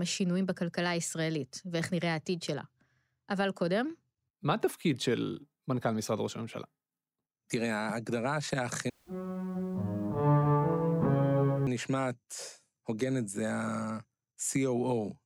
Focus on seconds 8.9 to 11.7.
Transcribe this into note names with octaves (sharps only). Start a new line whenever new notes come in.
F#3
G#2
D3
E3
C#3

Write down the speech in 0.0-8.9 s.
השינויים בכלכלה הישראלית, ואיך נראה העתיד שלה. אבל קודם... מה התפקיד של מנכ"ל משרד ראש הממשלה? תראה, ההגדרה שהכי